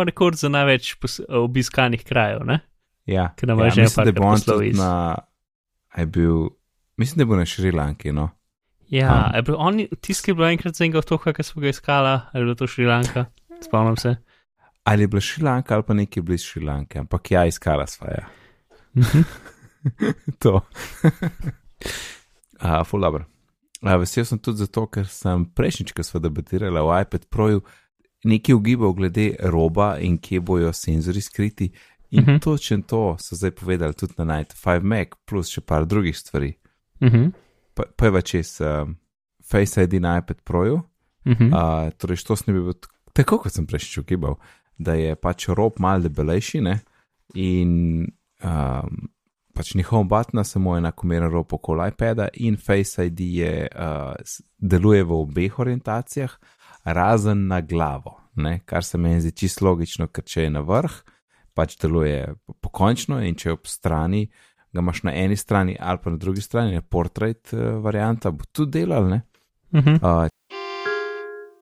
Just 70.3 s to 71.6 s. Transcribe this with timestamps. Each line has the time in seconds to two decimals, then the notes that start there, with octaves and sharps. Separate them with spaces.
70.50 F4 G4
70.85 G#4 F6 G#6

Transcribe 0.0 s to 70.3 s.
rekord za največ obiskanih krajev, ne? Ja, ja mislim, da bo on tudi na, je bil, mislim, da bo na Šrilanki, no. Ja, Um. bil on, tisti, ki je bil enkrat za enega otoka, ki smo ga iskala, ali je bilo to Šrilanka, spomnim se. Ali je bila Šrilanka ali pa nekaj blizu Šrilanke, ampak ja, iskala sva ja. Mhm. to. uh, ful dobro. Uh, vesel sem tudi zato, ker sem prejšnjič, ko smo debatirali o iPad Proju, nekaj ugibal glede roba in kje bojo senzori skriti. In uh Mhm. -huh. točno to so zdaj povedali tudi na Night 5 Mac, plus še par drugih stvari. Mhm. Pa, prva čez um, Face ID na iPad Proju, Mhm. uh, torej to sem bil tako, kot sem prejšnjič ugibal, da je pač rob mal debelejši ne? in um, pač home button, samo enakomeren rob okoli iPada in Face ID je, uh, deluje v obeh orientacijah, razen na glavo, ne? kar se meni zdi čisto logično, ker če je na vrh, pač deluje pokončno in če je ob strani, ga imaš na eni strani ali pa na drugi strani, ne portrait uh, varianta, bo tudi delal, ne? Mhm. Uh,